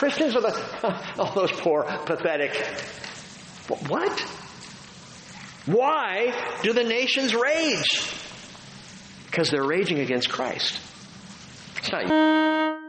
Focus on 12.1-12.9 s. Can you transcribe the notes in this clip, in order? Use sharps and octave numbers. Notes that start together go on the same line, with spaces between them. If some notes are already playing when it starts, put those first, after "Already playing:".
Already playing: D#4